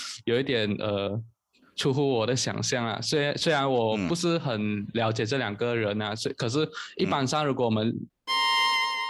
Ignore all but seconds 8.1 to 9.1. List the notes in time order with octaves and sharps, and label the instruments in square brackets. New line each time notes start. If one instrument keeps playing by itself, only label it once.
[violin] A#5 C6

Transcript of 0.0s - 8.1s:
有一点呃出乎我的想象啊。虽然虽然我不是很了解这两个人啊，所以可是一般上如果我们